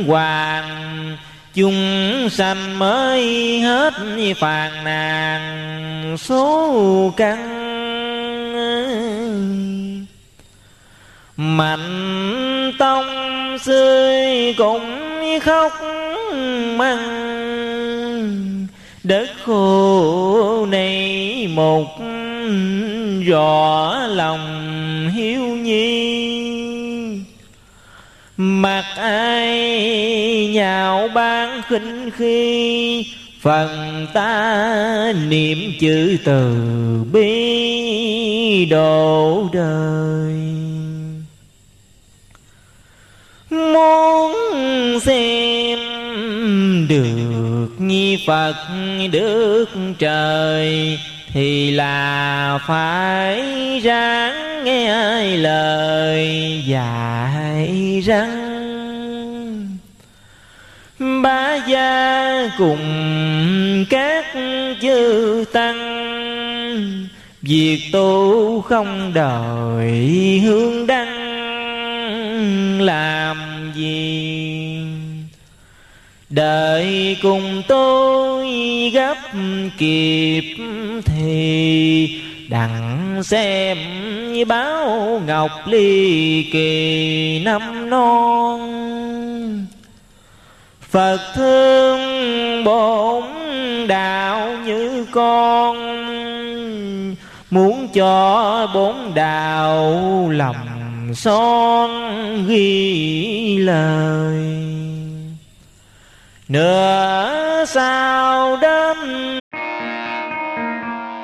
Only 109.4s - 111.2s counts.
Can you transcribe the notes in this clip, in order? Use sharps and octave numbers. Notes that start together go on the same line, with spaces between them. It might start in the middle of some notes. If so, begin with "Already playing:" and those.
A#2 D#4
A#3
D#4
A2 D#4
A#3
A#3